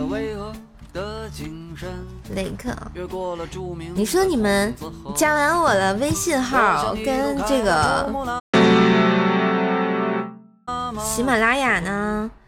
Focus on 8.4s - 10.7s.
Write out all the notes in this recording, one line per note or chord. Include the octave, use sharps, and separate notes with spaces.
C3 F#3 G3 A3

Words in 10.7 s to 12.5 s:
喜马拉雅呢，